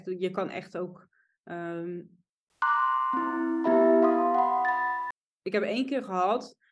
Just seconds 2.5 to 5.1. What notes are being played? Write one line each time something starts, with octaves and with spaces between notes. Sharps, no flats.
A#5 C6 D6 F#6
C4 E4
B3 E4 G4 E5 A#5 B5
F5 C6 D#6
F#5 B5
B5 A6